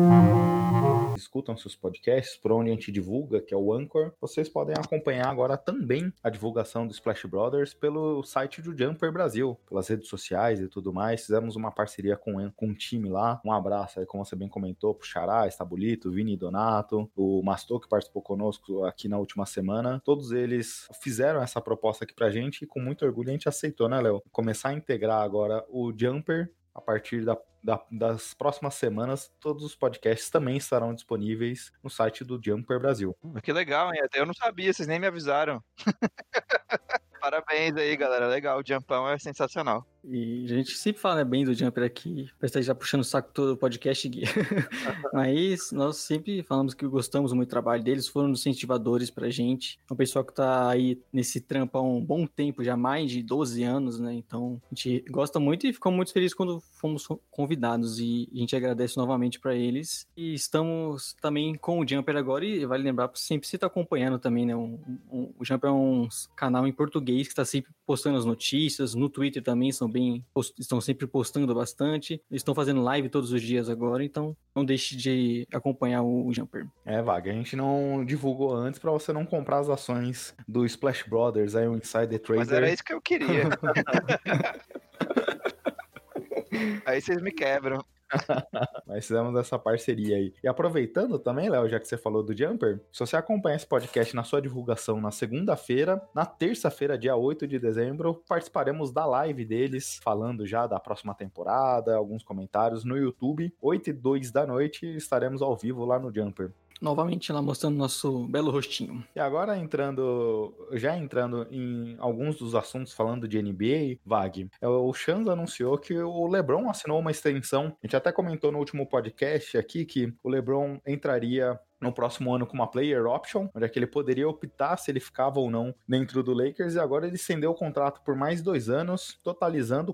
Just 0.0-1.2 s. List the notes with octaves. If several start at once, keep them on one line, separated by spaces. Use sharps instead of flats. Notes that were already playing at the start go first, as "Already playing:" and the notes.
Already playing: F3
A#2
G#2
A#2
A#2
C#3
A#2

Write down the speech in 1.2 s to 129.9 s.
escutam seus podcasts, por onde a gente divulga, que é o Anchor, vocês podem acompanhar agora também a divulgação do Splash Brothers pelo site do Jumper Brasil, pelas redes sociais e tudo mais. Fizemos uma parceria com, com um time lá. Um abraço aí, como você bem comentou, pro Xará, Estabulito, Vini Donato, o Mastor que participou conosco aqui na última semana. Todos eles fizeram essa proposta aqui pra gente e com muito orgulho a gente aceitou, né, Léo? Começar a integrar agora o Jumper a partir da, da- das próximas semanas, todos os podcasts também estarão disponíveis no site do Jumper Brasil. Que legal, hein? Até eu não sabia, vocês nem me avisaram. Parabéns aí, galera. Legal, o Jumpão é sensacional. E a gente sempre fala né, bem do Jumper aqui, parece que tá já puxando o saco todo o podcast, Gui. Mas nós sempre falamos que gostamos muito do trabalho deles, foram incentivadores pra gente. É um pessoal que tá aí nesse trampo há um bom tempo, já mais de 12 anos, né? Então a gente gosta muito e ficamos muito felizes quando fomos convidados e a gente agradece novamente pra eles. E estamos também com o Jumper agora e vale lembrar, sempre você tá acompanhando também, né? Um- um- o Jumper é um canal em português que está sempre postando as notícias, no Twitter também são bem, post- estão sempre postando bastante. Eles estão fazendo live todos os dias agora, então não deixe de acompanhar o Jumper. É, Vaga, a gente não divulgou antes pra você não comprar as ações do Splash Brothers, aí o Insider Trader. Mas era isso que eu queria. aí vocês me quebram. Mas fizemos essa parceria aí. E aproveitando também, Léo, já que você falou do Jumper, se você acompanha esse podcast na sua divulgação na segunda-feira, na terça-feira, dia 8 de dezembro, participaremos da live deles, falando já da próxima temporada, alguns comentários no YouTube. 8 e 2 da noite estaremos ao vivo lá no Jumper. Novamente lá mostrando nosso belo rostinho. E agora entrando, já entrando em alguns dos assuntos falando de NBA, Vag, é, o Shans anunciou que o LeBron assinou uma extensão. A gente até comentou no último podcast aqui que o LeBron entraria no próximo ano com uma player option, onde é que ele poderia optar se ele ficava ou não dentro do Lakers, e agora ele estendeu o contrato por mais dois anos, totalizando